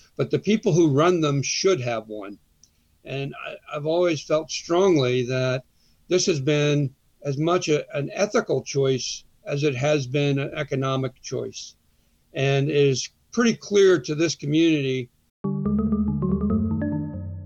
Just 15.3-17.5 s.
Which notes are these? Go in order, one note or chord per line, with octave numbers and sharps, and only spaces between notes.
D3 G3
D#2 G#3
A3
D#2
G#3
D3
F#3
D#2 G3
G#3
F#2 A3
D#3
D4
D#3
F#2